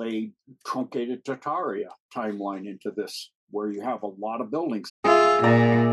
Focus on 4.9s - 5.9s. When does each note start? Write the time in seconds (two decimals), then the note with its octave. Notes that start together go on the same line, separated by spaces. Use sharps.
5.04 F4 G#4 E5
5.44 A#2 D5 A#5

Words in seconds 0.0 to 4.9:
they truncated Tartaria timeline into this, where you have a lot of buildings